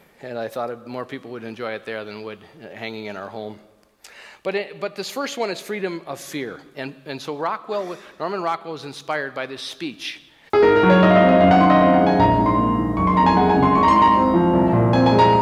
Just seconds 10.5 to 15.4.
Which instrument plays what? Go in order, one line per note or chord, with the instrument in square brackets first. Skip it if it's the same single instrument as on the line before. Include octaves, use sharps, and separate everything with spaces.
[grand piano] G#4
G#2 A#4
A#4
F#3
C#5
G#2 D#5
F5
D#5
C4
D#5
F#2 F5
F#5
D#3 C6
D#5
C4 F5
F#5
G#3
G#5
A#1 A#5
G#2
C6
A#3
D#3
F#1 C#6
C6
F2 A#5
G#5
G#3 F#5
G#5
C#3
C6
G#1 C#6
A#5
C6
G#2
A#5
C4
F3
C2
A#2
C4 G#5
G#5
G#3
A#5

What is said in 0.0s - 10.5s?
And I thought more people would enjoy it there than would uh, hanging in our home. But, it, but this first one is freedom of fear. And, and so Rockwell, Norman Rockwell was inspired by this speech